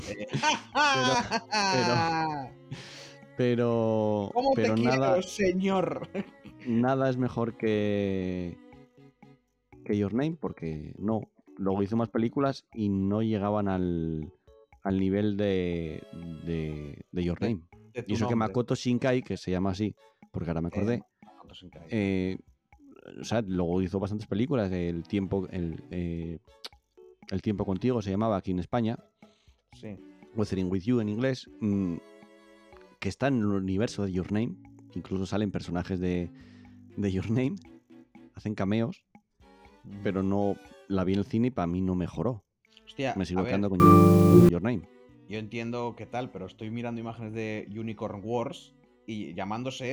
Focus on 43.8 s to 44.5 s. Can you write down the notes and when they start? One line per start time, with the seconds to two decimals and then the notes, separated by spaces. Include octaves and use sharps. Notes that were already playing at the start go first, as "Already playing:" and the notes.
Already playing: G2 D3 F3 D6
44.31 A#2 F3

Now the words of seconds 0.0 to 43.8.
Eh, pero- Pero, ¿Cómo pero te nada, quiero, señor? nada es mejor que, que Your Name, porque no. Luego hizo más películas y no llegaban al, al nivel de, de, de Your Name. De Y eso que. Makoto Shinkai, que se llama así, porque ahora me acordé, Eh, Makoto Shinkai. eh, o sea, luego hizo bastantes películas. El tiempo, el, eh, el tiempo contigo se llamaba aquí en España, Sí. Weathering with You en inglés, mm, que está en el universo de Your Name, incluso salen personajes de, de Your Name, hacen cameos, pero no la vi en el cine y para mí no mejoró. Hostia, Me sigo ver, quedando con